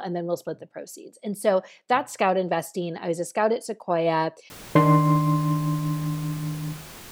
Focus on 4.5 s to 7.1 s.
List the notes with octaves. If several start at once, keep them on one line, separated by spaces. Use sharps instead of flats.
D#3 D4 C6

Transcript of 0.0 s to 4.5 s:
And then we'll split the proceeds. And so that's scout investing. I was a scout at Sequoia.